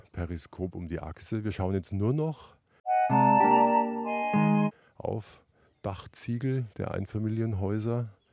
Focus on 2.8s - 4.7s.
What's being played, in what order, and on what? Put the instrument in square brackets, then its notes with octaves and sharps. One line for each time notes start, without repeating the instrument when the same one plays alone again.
[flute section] D#5 F#5 G#5
[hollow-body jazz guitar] C3 G#3 [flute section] D5 A5 A#5
[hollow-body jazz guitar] A#3 D4 G4
[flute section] D#5 G#5 C6
[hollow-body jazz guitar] D#3 G#3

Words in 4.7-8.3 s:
auf Dachziegel der Einfamilienhäuser